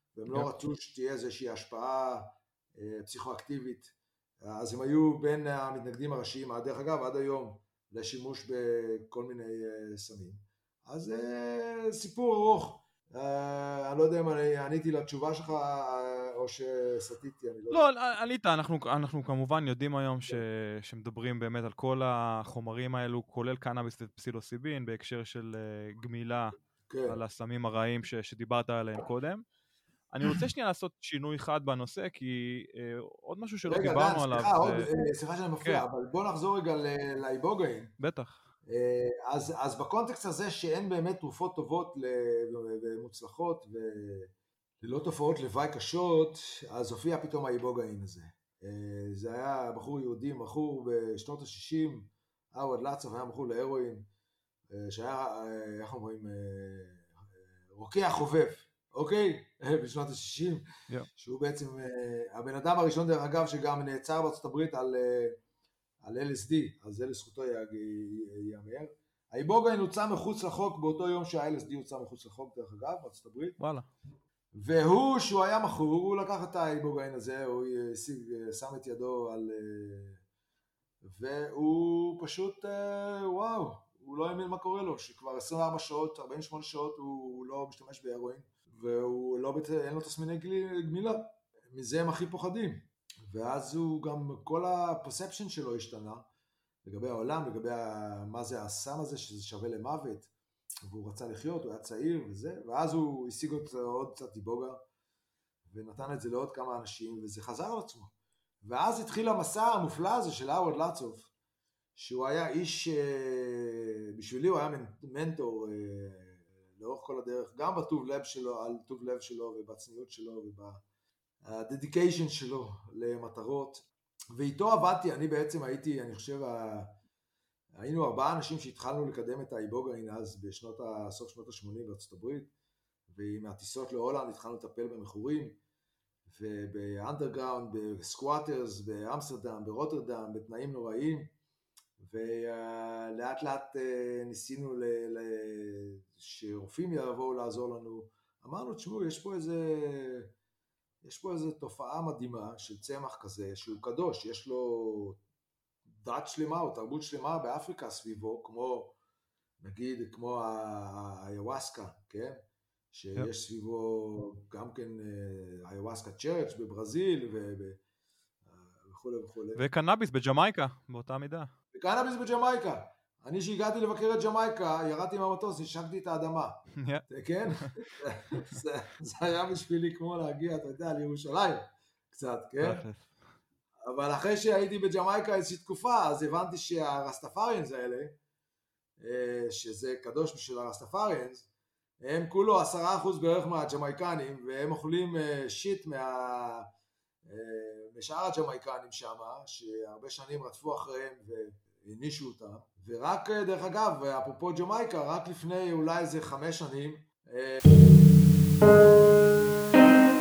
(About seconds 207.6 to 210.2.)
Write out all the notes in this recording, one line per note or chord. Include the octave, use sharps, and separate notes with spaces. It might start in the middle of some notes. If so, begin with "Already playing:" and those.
F#2 D3 D#3
G#3
C4 D#4